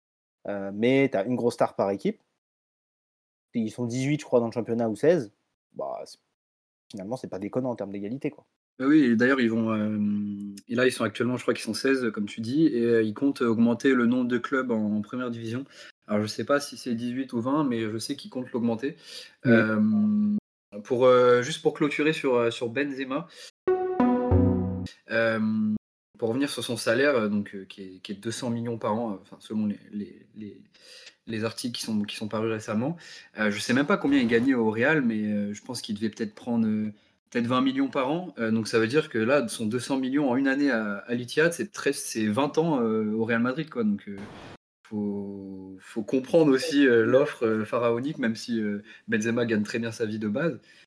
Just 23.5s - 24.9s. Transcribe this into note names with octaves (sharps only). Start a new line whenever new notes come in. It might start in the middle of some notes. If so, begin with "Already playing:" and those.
F#4
B3
F#2